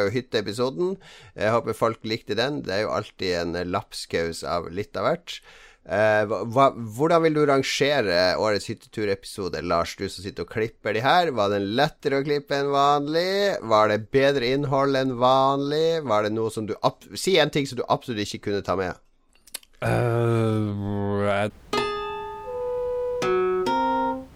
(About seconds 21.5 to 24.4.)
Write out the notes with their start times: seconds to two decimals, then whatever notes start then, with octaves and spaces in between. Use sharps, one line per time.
21.73 G#4 A5
22.46 B4
23.22 F#3
23.66 C4 A#4